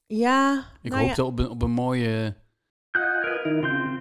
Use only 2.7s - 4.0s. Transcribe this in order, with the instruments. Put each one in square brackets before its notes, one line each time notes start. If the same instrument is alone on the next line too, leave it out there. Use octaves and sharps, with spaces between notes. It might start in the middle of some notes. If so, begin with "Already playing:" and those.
[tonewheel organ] F4 D#5 G#5 [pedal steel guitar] F#5 F#6 G6
[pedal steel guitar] A#4 B4
[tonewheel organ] D#3 D#4 E4 [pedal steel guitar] A#4
[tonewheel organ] C#3 F4 [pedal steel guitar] C4 C6 G6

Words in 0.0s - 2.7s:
Ja, Ik nou ja, hoopte op, een, op een mooie